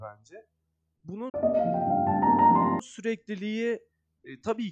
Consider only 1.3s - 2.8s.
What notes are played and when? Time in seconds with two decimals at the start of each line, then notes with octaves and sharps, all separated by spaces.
1.34 D5
1.43 A#3 D#5
1.59 F5
1.64 F3
1.74 G5
1.85 G2 F5
2.06 G2 A5
2.22 A#5
2.27 A#3
2.39 A#5
2.50 F3
2.55 C6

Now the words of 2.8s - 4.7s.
sürekliliği e, tabii